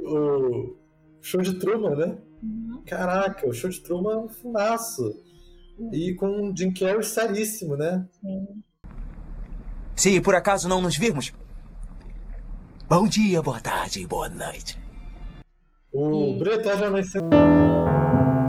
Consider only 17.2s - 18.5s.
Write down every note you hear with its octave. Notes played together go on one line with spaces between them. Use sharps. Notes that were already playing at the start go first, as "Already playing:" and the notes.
Already playing: E3
E1 D4
E1
D2
C3